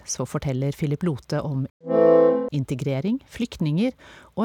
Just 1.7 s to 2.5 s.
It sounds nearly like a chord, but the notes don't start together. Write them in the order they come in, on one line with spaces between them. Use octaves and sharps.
E3 C4 A3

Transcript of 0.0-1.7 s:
så forteller Philip Lote om